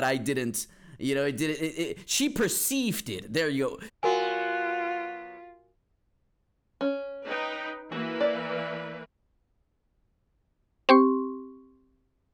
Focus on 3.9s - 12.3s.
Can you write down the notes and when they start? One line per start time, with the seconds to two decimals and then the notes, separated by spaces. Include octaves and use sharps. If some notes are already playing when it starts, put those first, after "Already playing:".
4.03 F#3 B3 F4 F#4 A#4 G#5
6.81 C#4
7.25 D#4 B4 G5
7.92 E3 A#3 F#4 B4
8.21 D5
10.89 C4 G4 C6 C#6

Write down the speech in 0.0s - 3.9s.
I didn't you know, it did it, it, She perceived it. There you go.